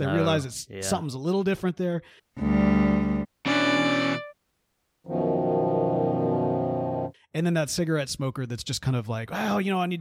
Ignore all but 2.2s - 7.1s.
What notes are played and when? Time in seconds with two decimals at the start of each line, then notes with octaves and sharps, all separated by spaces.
2.39 D2 G3
3.46 B2 E3 C#4 D4 D5
5.07 F#2 B2 D#3 F3